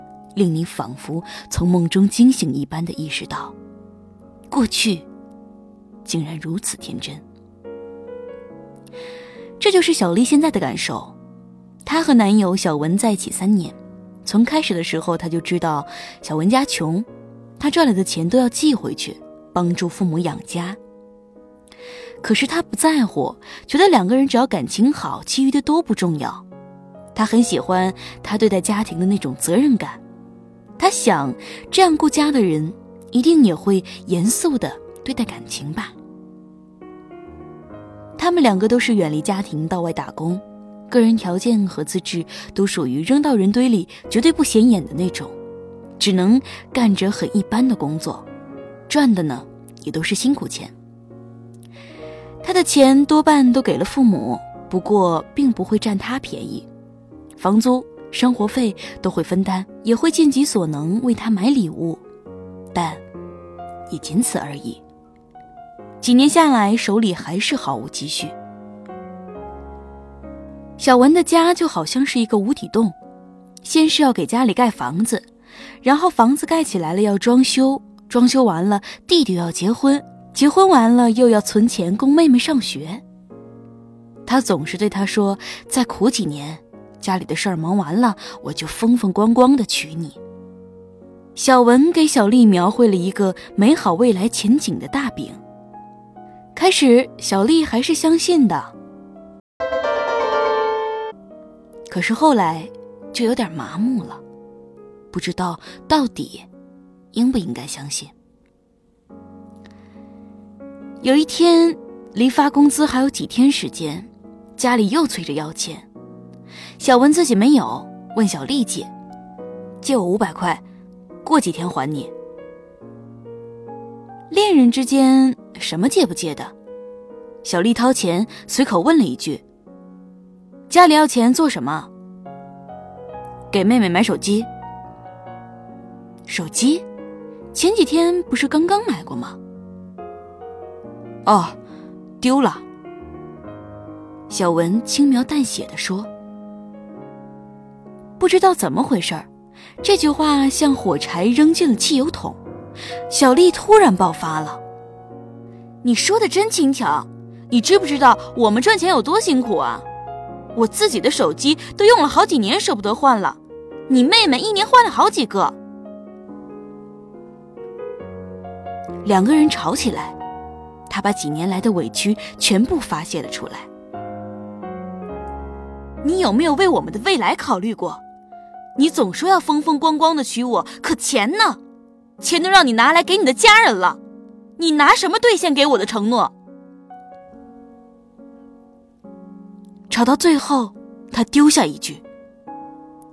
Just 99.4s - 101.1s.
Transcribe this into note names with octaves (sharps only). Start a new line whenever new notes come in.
C5 E5
C5 E5
A#4 D5
A#4 D5
A#4 D5
A4 C5
A#4 D5
A4 C5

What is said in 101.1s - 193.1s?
可是后来就有点麻木了，不知道到底应不应该相信。有一天，离发工资还有几天时间，家里又催着要钱，小文自己没有。问小丽借，借我五百块，过几天还你。恋人之间什么借不借的？小丽掏钱，随口问了一句：“家里要钱做什么？”给妹妹买手机。手机？前几天不是刚刚买过吗？哦，丢了。小文轻描淡写的说。不知道怎么回事儿，这句话像火柴扔进了汽油桶。小丽突然爆发了：“你说的真轻巧，你知不知道我们赚钱有多辛苦啊？我自己的手机都用了好几年舍不得换了，你妹妹一年换了好几个。”两个人吵起来，他把几年来的委屈全部发泄了出来。你有没有为我们的未来考虑过？你总说要风风光光的娶我，可钱呢？钱都让你拿来给你的家人了，你拿什么兑现给我的承诺？吵到最后，他丢下一句